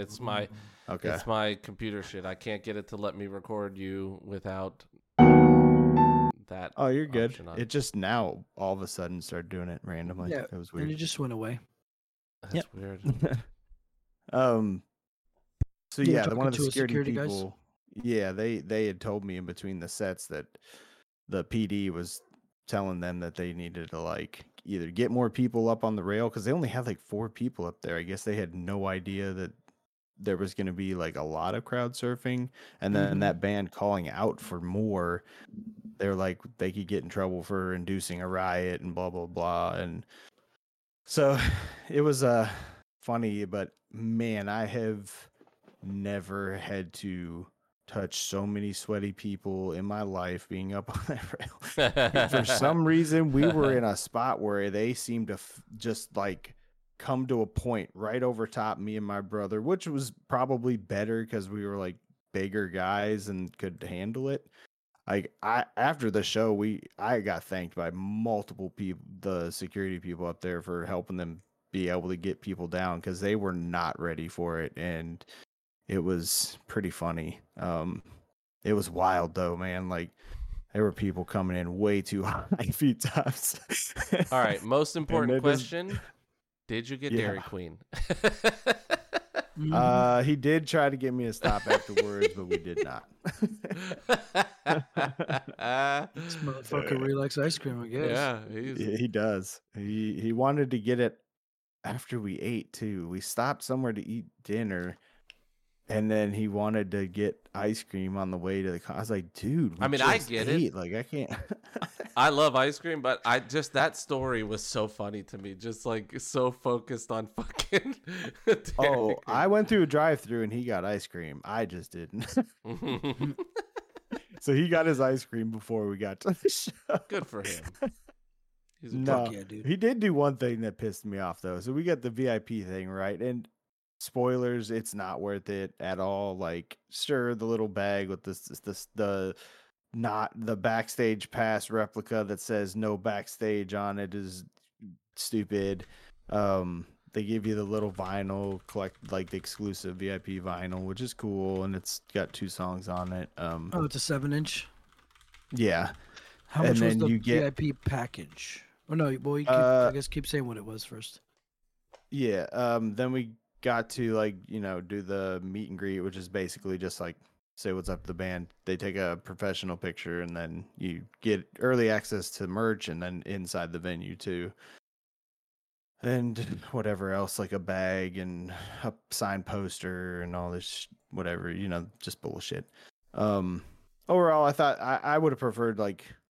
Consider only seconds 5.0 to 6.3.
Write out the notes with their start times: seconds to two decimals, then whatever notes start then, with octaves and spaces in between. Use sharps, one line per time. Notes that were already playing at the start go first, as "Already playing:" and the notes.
5.19 D#2 D#3 F#3 B3 F#5
5.97 A5